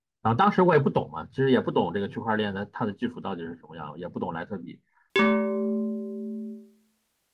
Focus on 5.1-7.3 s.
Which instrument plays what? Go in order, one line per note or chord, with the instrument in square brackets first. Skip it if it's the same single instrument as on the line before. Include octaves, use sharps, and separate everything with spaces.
[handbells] A3 G4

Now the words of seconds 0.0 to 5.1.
然后当时我也不懂嘛，其实也不懂这个区块链的它的技术到底是什么样，也不懂莱特币，